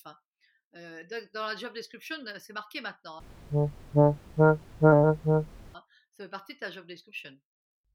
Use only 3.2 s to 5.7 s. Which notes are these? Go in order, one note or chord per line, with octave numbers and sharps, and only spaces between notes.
D3
D3
D#3
D#3
D3
D#3
D#3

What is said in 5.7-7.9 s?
Hein. Ça fait partie de ta job description.